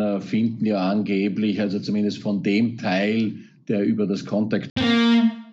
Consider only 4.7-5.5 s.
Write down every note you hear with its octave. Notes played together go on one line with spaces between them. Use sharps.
C4
A#3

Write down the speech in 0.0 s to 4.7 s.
äh, finden ja angeblich, also zumindest von dem Teil, der über das Contact